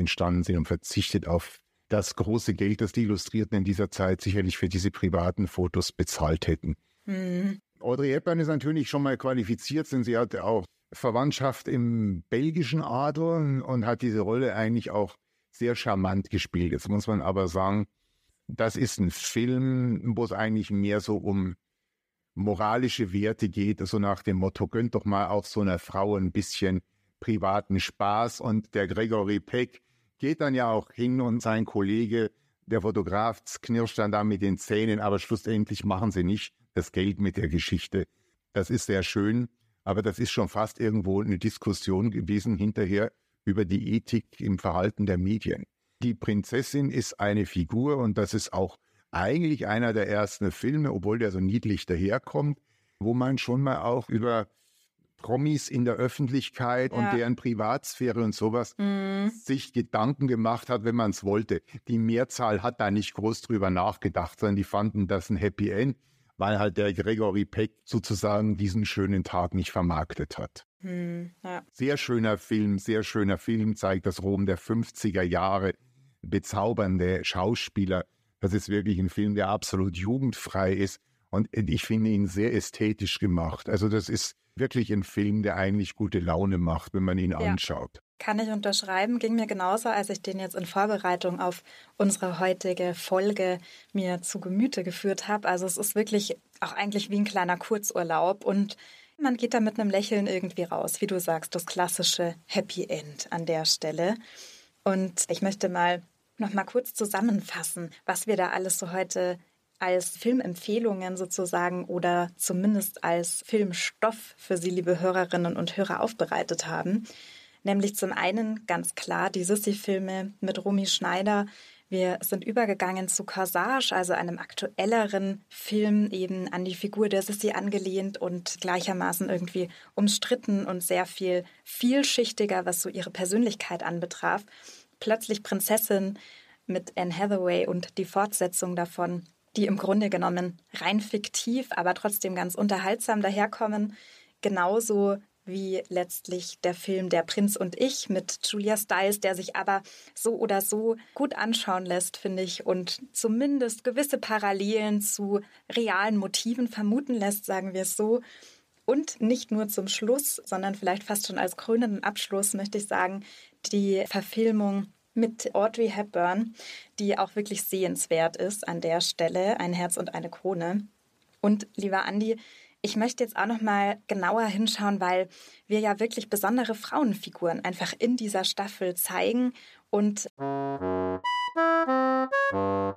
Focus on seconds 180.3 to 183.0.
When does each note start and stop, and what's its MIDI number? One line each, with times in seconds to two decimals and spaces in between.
180.39 180.76 49
180.79 181.15 42
181.24 181.47 83
181.57 181.83 64
181.87 182.24 60
182.32 182.50 73
182.52 182.90 43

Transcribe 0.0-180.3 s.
entstanden sind und verzichtet auf das große Geld, das die Illustrierten in dieser Zeit sicherlich für diese privaten Fotos bezahlt hätten. Mhm. Audrey Hepburn ist natürlich schon mal qualifiziert, denn sie hat auch Verwandtschaft im belgischen Adel und hat diese Rolle eigentlich auch sehr charmant gespielt. Jetzt muss man aber sagen, das ist ein Film, wo es eigentlich mehr so um moralische Werte geht, so nach dem Motto, gönnt doch mal auch so einer Frau ein bisschen privaten Spaß. Und der Gregory Peck geht dann ja auch hin und sein Kollege, der Fotograf, knirscht dann da mit den Zähnen, aber schlussendlich machen sie nicht das Geld mit der Geschichte. Das ist sehr schön, aber das ist schon fast irgendwo eine Diskussion gewesen hinterher über die Ethik im Verhalten der Medien. Die Prinzessin ist eine Figur und das ist auch eigentlich einer der ersten Filme, obwohl der so niedlich daherkommt, wo man schon mal auch über Promis in der Öffentlichkeit ja. und deren Privatsphäre und sowas mhm. sich Gedanken gemacht hat, wenn man es wollte. Die Mehrzahl hat da nicht groß drüber nachgedacht, sondern die fanden das ein Happy End, weil halt der Gregory Peck sozusagen diesen schönen Tag nicht vermarktet hat. Mhm. Ja. Sehr schöner Film, sehr schöner Film, zeigt das Rom der 50er Jahre, bezaubernde Schauspieler, Das ist wirklich ein Film, der absolut jugendfrei ist und ich finde ihn sehr ästhetisch gemacht. Also das ist wirklich ein Film, der eigentlich gute Laune macht, wenn man ihn ja. anschaut. Kann ich unterschreiben, ging mir genauso, als ich den jetzt in Vorbereitung auf unsere heutige Folge mir zu Gemüte geführt habe. Also es ist wirklich auch eigentlich wie ein kleiner Kurzurlaub und man geht da mit einem Lächeln irgendwie raus, wie du sagst, das klassische Happy End an der Stelle. Und ich möchte mal noch mal kurz zusammenfassen, was wir da alles so heute als Filmempfehlungen sozusagen oder zumindest als Filmstoff für Sie, liebe Hörerinnen und Hörer, aufbereitet haben. Nämlich zum einen ganz klar die Sissi-Filme mit Romy Schneider. Wir sind übergegangen zu Corsage, also einem aktuelleren Film eben an die Figur der Sissi angelehnt und gleichermaßen irgendwie umstritten und sehr viel vielschichtiger, was so ihre Persönlichkeit anbetraf. Plötzlich Prinzessin mit Anne Hathaway und die Fortsetzung davon die im Grunde genommen rein fiktiv, aber trotzdem ganz unterhaltsam daherkommen. Genauso wie letztlich der Film Der Prinz und ich mit Julia Stiles, der sich aber so oder so gut anschauen lässt, finde ich, und zumindest gewisse Parallelen zu realen Motiven vermuten lässt, sagen wir es so. Und nicht nur zum Schluss, sondern vielleicht fast schon als krönenden Abschluss möchte ich sagen, die Verfilmung mit Audrey Hepburn, die auch wirklich sehenswert ist an der Stelle, ein Herz und eine Krone. Und lieber Andi, ich möchte jetzt auch noch mal genauer hinschauen, weil wir ja wirklich besondere Frauenfiguren einfach in dieser Staffel zeigen und